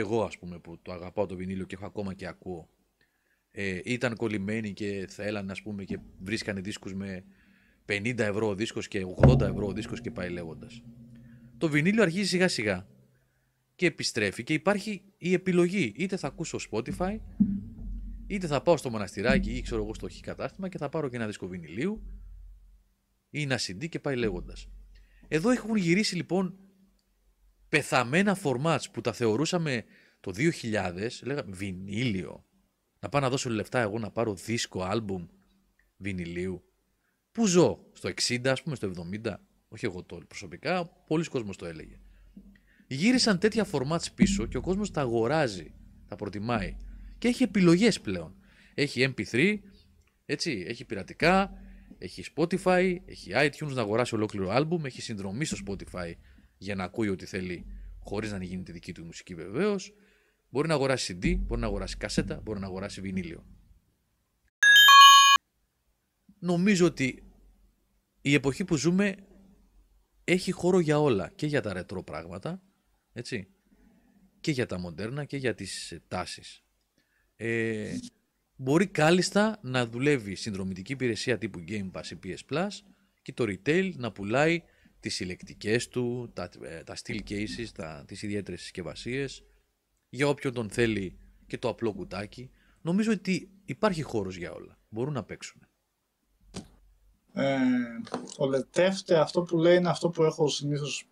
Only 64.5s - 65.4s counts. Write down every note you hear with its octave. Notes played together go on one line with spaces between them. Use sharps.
G#6
G7
C#6
F#7
F#7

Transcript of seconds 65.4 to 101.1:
Νομίζω ότι η εποχή που ζούμε έχει χώρο για όλα και για τα ρετρό πράγματα, έτσι, και για τα μοντέρνα και για τις ε, τάσεις. Ε, μπορεί κάλλιστα να δουλεύει συνδρομητική υπηρεσία τύπου Game Pass ή PS Plus και το retail να πουλάει τις συλλεκτικές του, τα, ε, τα steel cases, τα, τις ιδιαίτερες συσκευασίες για όποιον τον θέλει και το απλό κουτάκι. Νομίζω ότι υπάρχει χώρος για όλα. Μπορούν να παίξουν. Ε, ο Λετεύτε αυτό που λέει είναι αυτό που έχω συνήθως...